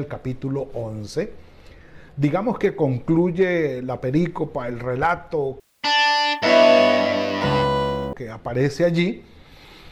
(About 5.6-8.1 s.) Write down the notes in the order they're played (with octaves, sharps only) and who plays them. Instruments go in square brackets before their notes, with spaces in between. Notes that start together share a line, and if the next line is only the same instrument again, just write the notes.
[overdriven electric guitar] D4 [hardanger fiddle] A5
[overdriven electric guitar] G2 [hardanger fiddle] B3 C#5 [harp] E4 D#5 E5
[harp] C#2 B5 [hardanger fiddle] B4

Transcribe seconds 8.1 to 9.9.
que aparece allí,